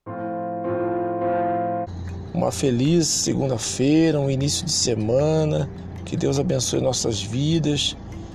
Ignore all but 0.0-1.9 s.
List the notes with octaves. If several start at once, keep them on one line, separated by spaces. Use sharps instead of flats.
A2 F3 C4 F4
A2 F3 C4 F4
A2 F3 C4 F4